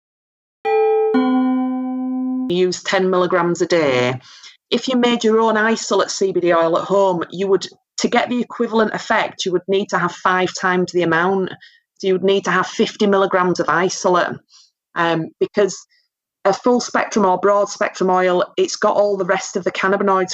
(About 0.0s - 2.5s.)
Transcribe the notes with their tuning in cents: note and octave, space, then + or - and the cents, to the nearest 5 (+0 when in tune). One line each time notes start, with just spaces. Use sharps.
A4 -15 G5 +35
C4 -30 G5 -35 B5 +45